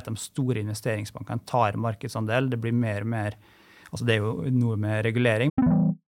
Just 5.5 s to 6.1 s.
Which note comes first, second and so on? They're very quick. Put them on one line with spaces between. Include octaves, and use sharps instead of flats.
C4 B3 E3 G3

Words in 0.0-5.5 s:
de store investeringsbankene tar markedsandel. Det blir mer og mer altså Det er jo noe med regulering,